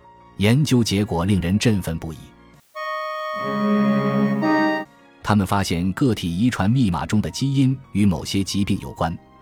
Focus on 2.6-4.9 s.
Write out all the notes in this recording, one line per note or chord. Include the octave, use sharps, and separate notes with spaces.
D#5 C#6
C#3 G3 G#3
D#4 G4 A#5